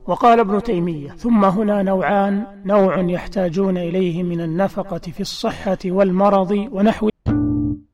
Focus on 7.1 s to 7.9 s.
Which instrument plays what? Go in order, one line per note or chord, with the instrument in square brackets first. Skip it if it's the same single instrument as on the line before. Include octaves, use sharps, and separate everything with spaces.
[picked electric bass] E1 A2 A3 D4